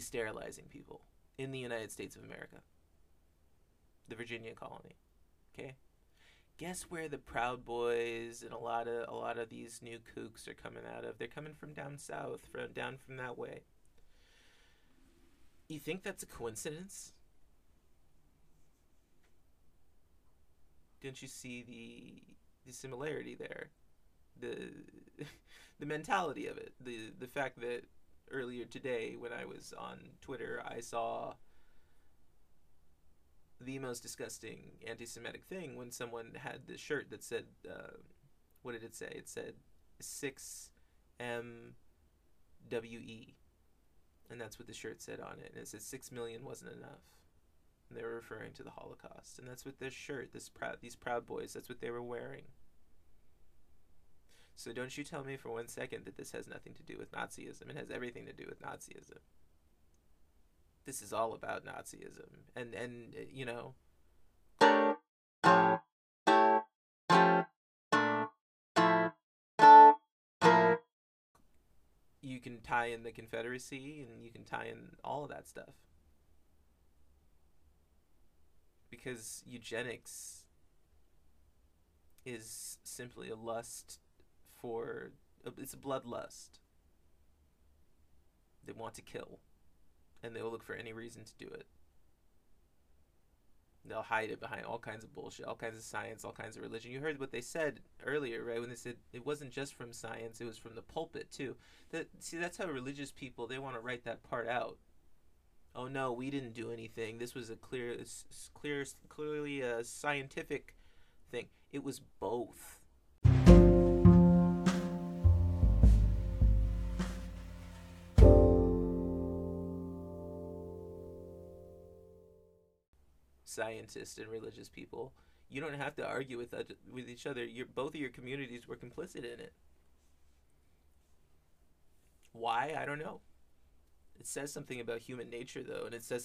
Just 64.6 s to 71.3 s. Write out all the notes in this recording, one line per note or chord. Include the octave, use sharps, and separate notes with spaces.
A3 D4 G4 A#4 C#5
A2 F3 C#4 G4 C#5
A3 E4 G4 C#5
F3 A3 C#4 G4
A#2 A3 D4
A2 F3 A3 E4
A3 D4 A4
A2 F3 A#3 E4 A#4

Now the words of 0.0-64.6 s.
sterilizing people in the United States of America, the Virginia colony. Okay, guess where the Proud Boys and a lot of a lot of these new kooks are coming out of? They're coming from down south, from down from that way. You think that's a coincidence? Didn't you see the the similarity there? The the mentality of it. The the fact that earlier today when I was on Twitter I saw the most disgusting anti-Semitic thing when someone had this shirt that said, uh, "What did it say?" It said six M W E, and that's what the shirt said on it. And it said six million wasn't enough. And they were referring to the Holocaust, and that's what this shirt, this proud, these Proud Boys, that's what they were wearing. So don't you tell me for one second that this has nothing to do with Nazism. It has everything to do with Nazism this is all about Nazism, and and uh, you know,